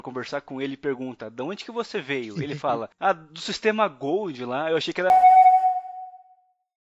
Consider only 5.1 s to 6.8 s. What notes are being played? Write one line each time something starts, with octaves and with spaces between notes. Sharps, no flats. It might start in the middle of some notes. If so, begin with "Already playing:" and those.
Already playing: F#5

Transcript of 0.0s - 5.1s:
conversar com ele e pergunta, de onde que você veio? Ele fala, ah, do sistema Gold lá. Eu achei que ela